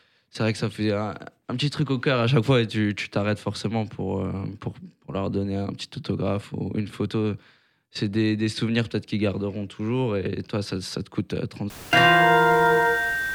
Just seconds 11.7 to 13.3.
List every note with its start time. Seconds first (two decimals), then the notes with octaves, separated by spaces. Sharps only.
11.93 E3 F3 F5 G6 A#6
12.16 A#4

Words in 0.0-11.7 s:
c'est vrai que ça fait un, petit truc au cœur à chaque fois et tu t'arrêtes forcément pour, pour, leur donner un petit autographe ou une photo c'est des, des souvenirs peut-être qu'ils garderont toujours et toi ça, te coûte euh, 30